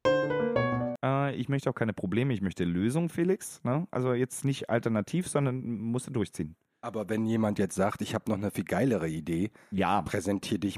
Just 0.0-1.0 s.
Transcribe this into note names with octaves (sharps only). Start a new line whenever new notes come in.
D3 C5
D3
B4
A#3
B2 C#5
B2
D5